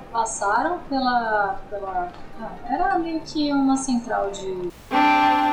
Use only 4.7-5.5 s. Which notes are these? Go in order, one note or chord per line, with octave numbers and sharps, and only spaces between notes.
C4 D4